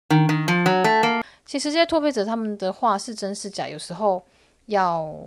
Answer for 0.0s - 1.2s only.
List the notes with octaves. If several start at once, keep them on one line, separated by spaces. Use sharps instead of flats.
D#3
D#3
F3
F#3
A3
A#3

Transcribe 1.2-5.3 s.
其实这些脱北者他们的话是真是假，有时候要